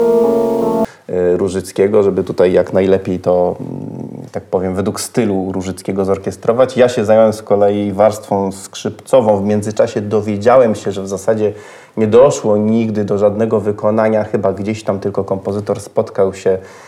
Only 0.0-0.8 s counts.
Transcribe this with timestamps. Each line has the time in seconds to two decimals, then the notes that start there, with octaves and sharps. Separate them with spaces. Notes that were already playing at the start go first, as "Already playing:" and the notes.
Already playing: F3 A3 A#3 A#4
0.23 C#3
0.61 F3 A3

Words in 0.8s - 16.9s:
e, Różyckiego, żeby tutaj jak najlepiej to, mm, tak powiem, według stylu Różyckiego zorkiestrować. Ja się zająłem z kolei warstwą skrzypcową. W międzyczasie dowiedziałem się, że w zasadzie nie doszło nigdy do żadnego wykonania, chyba gdzieś tam tylko kompozytor spotkał się